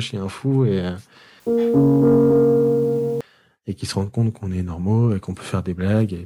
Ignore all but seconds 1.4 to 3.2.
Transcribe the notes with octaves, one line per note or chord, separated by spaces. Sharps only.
A#3
C#3
A#3
A#3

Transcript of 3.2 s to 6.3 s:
et qui se rendent compte qu'on est normaux et qu'on peut faire des blagues et